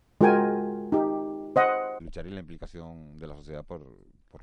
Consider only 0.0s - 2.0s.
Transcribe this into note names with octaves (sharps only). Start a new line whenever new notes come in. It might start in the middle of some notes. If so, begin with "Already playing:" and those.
G#3 F4 F#4 A#4 G5 G#5
D#4 G4
C5 D#5 F#5